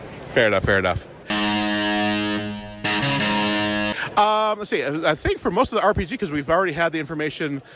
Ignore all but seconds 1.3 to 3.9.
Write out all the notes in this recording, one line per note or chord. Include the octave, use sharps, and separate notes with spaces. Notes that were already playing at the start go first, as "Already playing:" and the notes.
Already playing: G#2
G#2
C#3
G#2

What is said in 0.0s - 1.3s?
Fair enough. Fair enough.